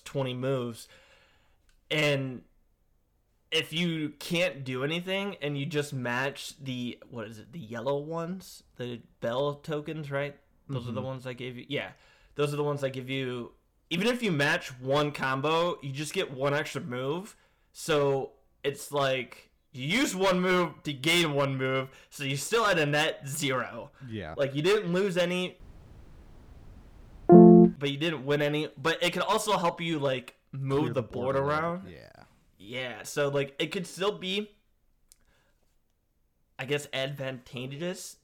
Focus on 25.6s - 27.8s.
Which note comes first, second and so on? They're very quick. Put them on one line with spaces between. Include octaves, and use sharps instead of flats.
F4 F3 A3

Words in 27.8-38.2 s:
but you didn't win any. But it can also help you like move Clear the, board, around. Yeah. Yeah, so like it could still be I guess advantageous